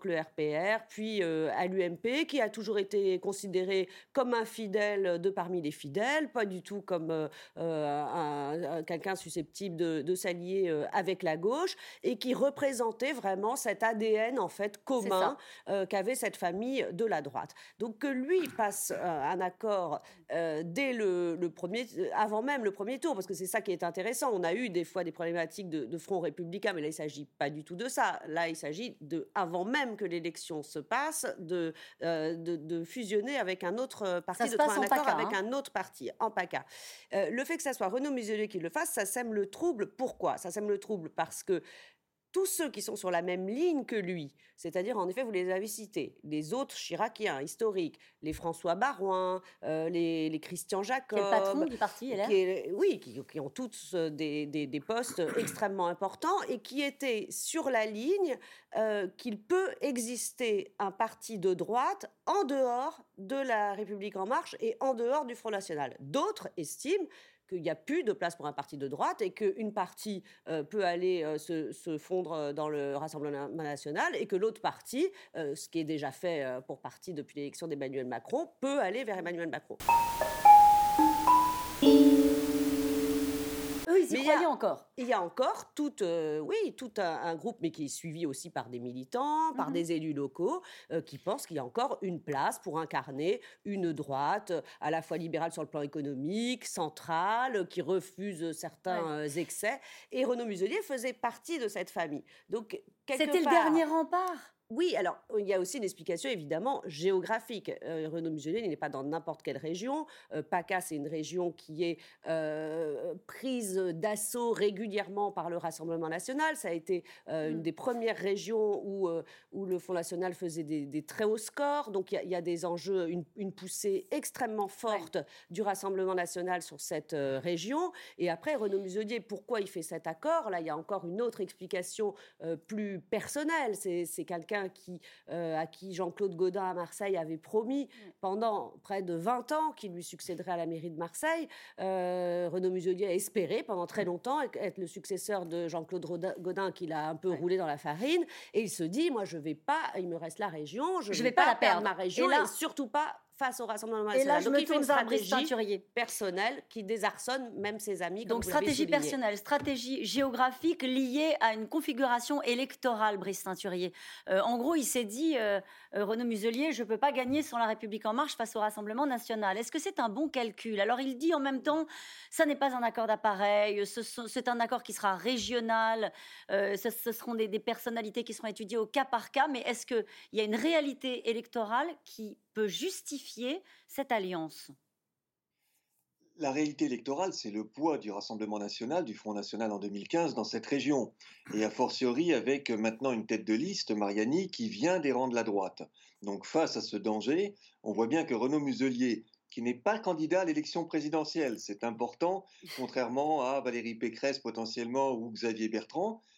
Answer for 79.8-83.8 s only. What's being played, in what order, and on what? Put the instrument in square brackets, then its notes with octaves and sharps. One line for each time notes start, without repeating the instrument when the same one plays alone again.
[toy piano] A#5
D#5
G#5
D#4
B5
[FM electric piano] C#4 D4 A4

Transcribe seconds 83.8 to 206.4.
Oui, ils y croyaient encore. Il y a encore tout, oui, tout un, groupe, mais qui est suivi aussi par des militants, par mhm. des élus locaux, qui pensent qu'il y a encore une place pour incarner une droite à la fois libérale sur le plan économique, centrale, qui refuse certains excès. Et Renaud Muselier faisait partie de cette famille. Donc, C'était le dernier rempart oui, alors il y a aussi une explication évidemment géographique. Euh, Renaud Muselier n'est pas dans n'importe quelle région. Euh, PACA, c'est une région qui est euh, prise d'assaut régulièrement par le Rassemblement national. Ça a été une mm. des premières régions où, où le Front national faisait des, très hauts scores. Donc il y, a des enjeux, une, poussée extrêmement forte du Rassemblement national sur cette région. Et après, Renaud Muselier, pourquoi il fait cet accord? Là, il y a encore une autre explication plus personnelle. C'est quelqu'un qui, euh, à qui Jean-Claude Godin à Marseille avait promis pendant près de 20 ans qu'il lui succéderait à la mairie de Marseille. Euh, Renaud Muselier a espéré pendant très longtemps être le successeur de Jean-Claude Godin qu'il a un peu roulé dans la farine. Et il se dit, moi, je vais pas, il me reste la région, je ne vais, pas, la perdre, ma région, et, et surtout pas face au Rassemblement national. Et là, je Donc, me il fait une stratégie personnelle qui désarçonne même ses amis. Donc, stratégie personnelle, stratégie géographique liée à une configuration électorale, Brice Teinturier. Euh, en gros, il s'est dit, euh, euh, Renaud Muselier, je ne peux pas gagner sans la République en marche face au Rassemblement national. Est-ce que c'est un bon calcul? Alors, il dit en même temps, ça n'est pas un accord d'appareil, c'est un accord qui sera régional, ce, ce, seront des, des personnalités qui seront étudiées au cas par cas, mais est-ce qu'il y a une réalité électorale qui peut justifier cette alliance? La réalité électorale, c'est le poids du Rassemblement national, du Front national en 2015 dans cette région. Et a fortiori avec maintenant une tête de liste, Mariani, qui vient des rangs de la droite. Donc face à ce danger, on voit bien que Renaud Muselier, qui n'est pas candidat à l'élection présidentielle, c'est important, contrairement à Valérie Pécresse potentiellement ou Xavier Bertrand,